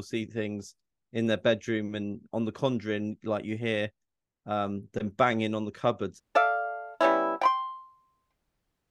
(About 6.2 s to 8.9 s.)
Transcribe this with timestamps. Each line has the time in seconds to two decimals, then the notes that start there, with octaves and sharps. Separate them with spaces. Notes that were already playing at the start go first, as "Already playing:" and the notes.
6.35 A4 D5 E5 F5
7.01 G3 B3 C#4 E4
7.41 G5 B5 C6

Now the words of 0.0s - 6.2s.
see things in their bedroom and on the Conjuring, like you hear um them banging on the cupboards